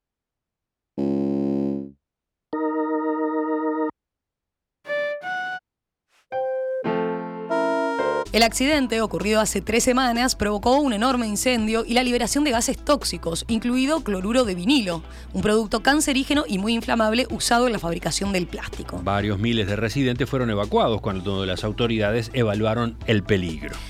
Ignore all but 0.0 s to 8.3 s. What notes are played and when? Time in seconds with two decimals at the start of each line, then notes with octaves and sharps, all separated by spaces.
0.98 C#2
2.53 D#4 A#4
4.87 D5
5.23 F#5
6.32 C5 G5
6.84 F3 A3 C4 A4
7.50 C#4 E4 A#4
7.99 D2 C5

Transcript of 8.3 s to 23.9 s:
El accidente, ocurrido hace tres semanas, provocó un enorme incendio y la liberación de gases tóxicos, incluido cloruro de vinilo, un producto cancerígeno y muy inflamable usado en la fabricación del plástico. Varios miles de residentes fueron evacuados cuando las autoridades evaluaron el peligro.